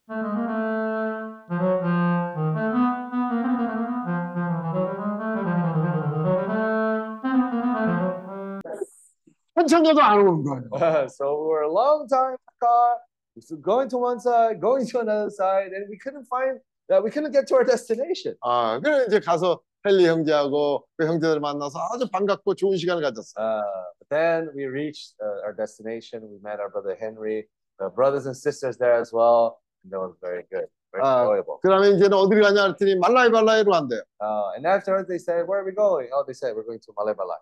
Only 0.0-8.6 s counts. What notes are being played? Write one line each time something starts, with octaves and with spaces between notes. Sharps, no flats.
A3
G#3
A#3
A3
F3
F#3
F3
D#3
A3
B3
B3
A#3
C4
B3
A#3
A3
A#3
B3
F3
F3
E3
E3
F#3
G3
G#3
A3
G3
F3
F3
E3
D#3
F3
D#3
D3
D#3
F#3
G3
A3
C4
B3
A#3
B3
A3
F3
F#3
G3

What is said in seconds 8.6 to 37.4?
한참 가도 안 오는 거예요. so we were a long time in the car, so going to one side, going to another side, and we couldn't find that we couldn't get to our destination. 아, 그래 이제 가서 헨리 형제하고 그 형제들 만나서 아주 반갑고 좋은 시간을 가졌어요. Uh, but then we reached uh, our destination. We met our brother Henry, the brothers and sisters there as well, and that was very good, very Uh, enjoyable. Uh, 그다음에 이제는 어디 가냐 했더니 말라이 발라이로 Uh, and after they said, where are we going? Oh, they said we're going to Malaybalay.